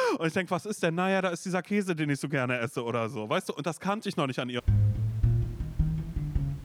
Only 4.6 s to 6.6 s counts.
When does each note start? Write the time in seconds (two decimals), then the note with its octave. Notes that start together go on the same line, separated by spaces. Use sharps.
4.68 G#2
4.95 A2
5.23 A#2
5.42 D#3
5.60 D#3
5.79 D#3
5.98 E3
6.16 D3
6.35 C#3